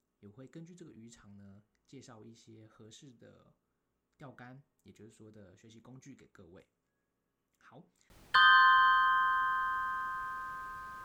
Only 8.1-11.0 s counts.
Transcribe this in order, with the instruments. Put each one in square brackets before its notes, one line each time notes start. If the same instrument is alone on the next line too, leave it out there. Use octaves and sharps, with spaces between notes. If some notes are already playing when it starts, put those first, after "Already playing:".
[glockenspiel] C6 D#6 F#6 G6 A6 G7